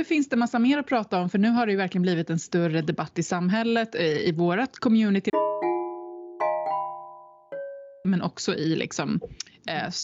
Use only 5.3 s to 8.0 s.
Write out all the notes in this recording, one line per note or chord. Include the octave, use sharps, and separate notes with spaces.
E4 G#4 D#5 B5
F4 F#5 G#5
D#5 F5 G#5 A#5 C6
G5 B5
C#5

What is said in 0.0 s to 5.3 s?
finns det massa mer att prata om för nu har det ju verkligen blivit en större debatt i samhället, i, i vårt community